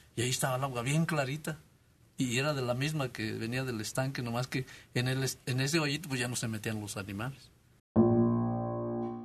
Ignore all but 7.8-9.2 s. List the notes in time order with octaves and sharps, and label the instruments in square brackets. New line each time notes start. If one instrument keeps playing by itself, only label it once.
[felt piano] A#1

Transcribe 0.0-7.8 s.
y ahí estaba el agua bien clarita. Y era de la misma que venía del estanque, nomás que en, el, en ese hoyito pues ya no se metían los animales